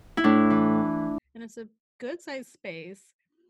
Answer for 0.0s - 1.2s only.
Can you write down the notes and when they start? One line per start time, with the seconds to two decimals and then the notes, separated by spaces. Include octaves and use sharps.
0.17 E4
0.24 A2 D4
0.50 E3